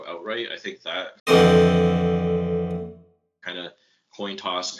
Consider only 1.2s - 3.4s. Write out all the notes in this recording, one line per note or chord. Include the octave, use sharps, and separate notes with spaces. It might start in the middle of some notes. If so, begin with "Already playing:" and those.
F2 D3 E3 C4 C5 D#5